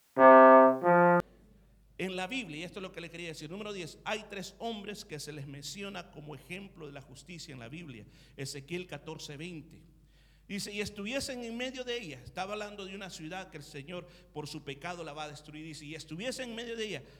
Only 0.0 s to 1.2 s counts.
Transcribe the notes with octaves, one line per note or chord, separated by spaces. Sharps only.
C3
F3